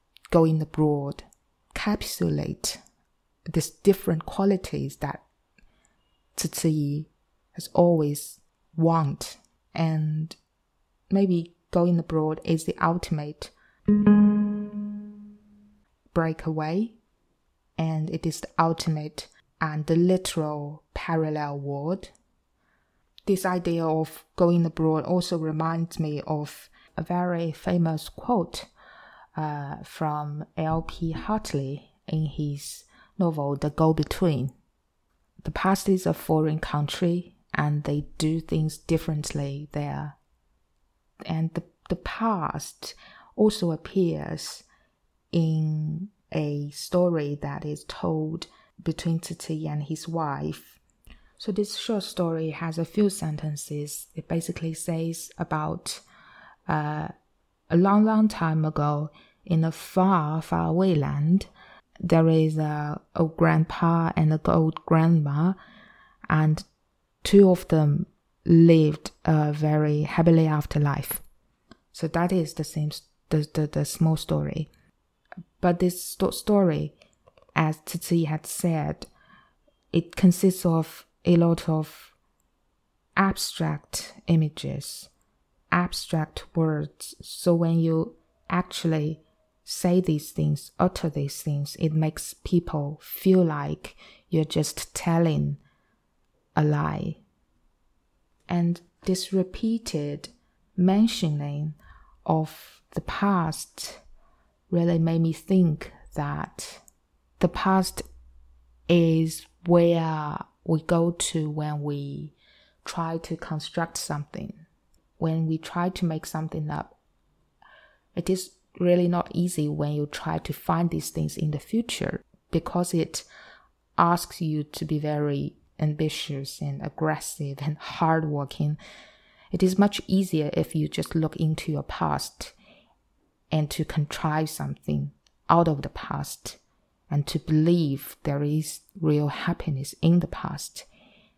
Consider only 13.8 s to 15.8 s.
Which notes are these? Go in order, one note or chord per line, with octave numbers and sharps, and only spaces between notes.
G#3
G#3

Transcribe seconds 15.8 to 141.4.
breakaway and it is the ultimate and the literal parallel world. This idea of going abroad also reminds me of a very famous quote uh, from L.P. Hartley in his novel The Go Between. The past is a foreign country and they do things differently there. And the, the past also appears in a story that is told between Titi and his wife. So this short story has a few sentences. It basically says about uh, a long, long time ago in a far, far away land, there is a old grandpa and a old grandma, and two of them lived a very happily after life. So that is the same, the, the, the small story. But this sto- story, as Tzi had said, it consists of a lot of abstract images, abstract words. So when you actually say these things, utter these things, it makes people feel like you're just telling a lie. And this repeated mentioning of the past really made me think that the past is where we go to when we try to construct something, when we try to make something up. It is really not easy when you try to find these things in the future because it asks you to be very ambitious and aggressive and hardworking. It is much easier if you just look into your past and to contrive something out of the past and to believe there is real happiness in the past